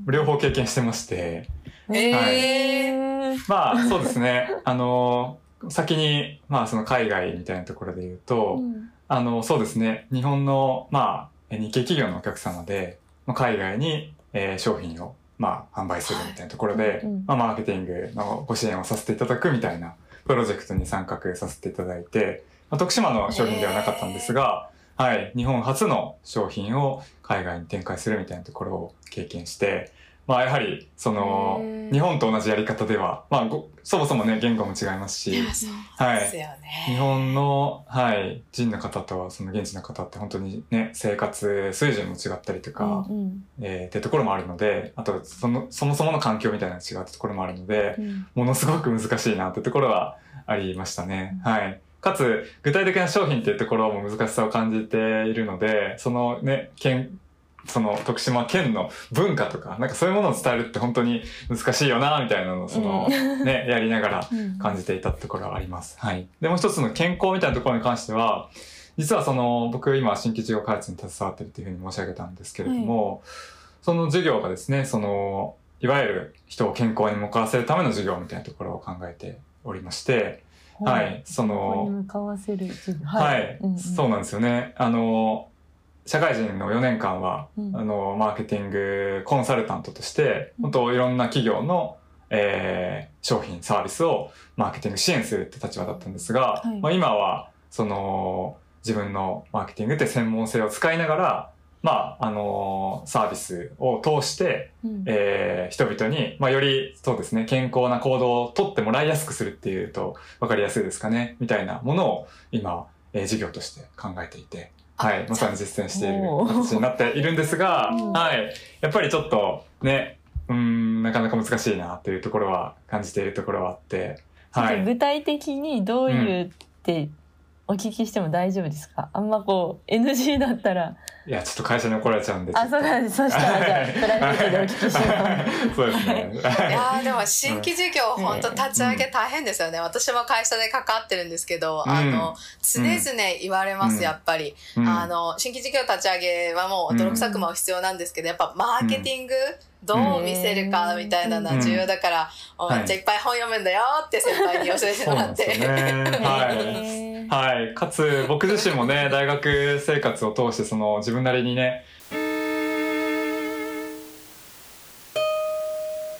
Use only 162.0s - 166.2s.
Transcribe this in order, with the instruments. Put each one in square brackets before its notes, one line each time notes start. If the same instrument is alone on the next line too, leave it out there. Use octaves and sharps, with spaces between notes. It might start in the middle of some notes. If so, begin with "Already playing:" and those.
[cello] D#4 A4
[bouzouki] D#5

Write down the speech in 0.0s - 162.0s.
両方経験してまして、えー。まあそうですね。あのー先に、まあその海外みたいなところで言うと、うんあの、そうですね。日本の、まあ、え日系企業のお客様で、まあ海外に、えー商品を、まあ、販売するみたいなところで、うんうんまあ、マーケティングのご支援をさせていただくみたいなプロジェクトに参画させていただいて、まあ、徳島の商品ではなかったんですが、はい、日本初の商品を海外に展開するみたいなところを経験して、まあ、やはり、その日本と同じやり方では、まあ、ごそもそもね、言語も違いますし、いや、そうですよね。日本の、はい、人の方とその現地の方って本当にね、生活水準も違ったりとか、うんえーっていうところもあるので、あと、その、そもそもの環境みたいなのが違ったところもあるので、うんものすごく難しいなってところはありましたね。はい。かつ、具体的な商品っていうところも難しさを感じているので、そのね、県、その徳島県の文化とか、なんかそういうものを伝えるって本当に難しいよな、みたいなのを、その、ね、 やりながらうん感じていたところはあります。はい。で、もう一つの健康みたいなところに関しては、実はその、僕今新規事業開発に携わってるっていうふうに申し上げたんですけれども、その事業がですね、その、いわゆる人を健康に向かわせるための事業みたいなところを考えておりまして、はい、そここにの、向かわせる授業。はい、そうなんですよね。あの、社会人の4年間は、うん。あの、マーケティングコンサルタントとして、本当いろんな企業の、えー商品、サービスをマーケティング支援するって立場だったんですが、はい。まあ、今は、その、自分のマーケティングって専門性を使いながら、まあ、あのサービスを通して、うん。えー人々に、まあ、より、そうですね、健康な行動をとってもらいやすくするっていうと、わかりやすいですかね、みたいなものを今、えー事業として考えていて、はい、まさに実践している形になっているんですが、うんはい、やっぱりちょっと、ね、うーん、なかなか難しいなっていうところは感じているところはあって、はい。具体的にどういうってお聞きしても大丈夫ですか？あんまこう NG だったら。いや、ちょっと会社に怒られちゃうんで。あ、そうなんです。そしたらじゃあ、プライベートでお聞きします。そうですね。いやーでも新規事業本当立ち上げ大変ですよね。私も会社で関わってるんですけど、うんあの、常々言われます、うんやっぱり。うんあの、新規事業立ち上げはもう泥臭くも必要なんですけど、やっぱマーケティング、どう見せるかみたいなのは重要だから、おめっちゃいっぱい本読むんだよって先輩に教えてもらって。なんですよね。はい。はい。かつ、僕自身もね、 大学生活を通して、その、自分なりにね、